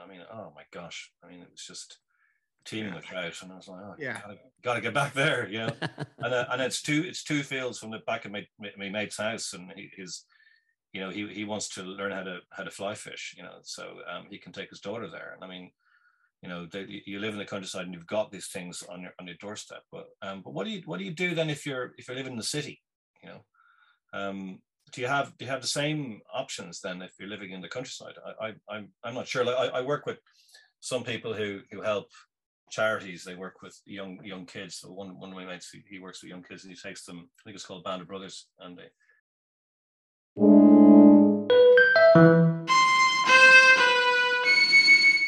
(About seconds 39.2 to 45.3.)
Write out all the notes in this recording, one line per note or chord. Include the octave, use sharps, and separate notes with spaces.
A2 G#3 D4
B4
G6
E5
E3
C6
C5
B4
C#7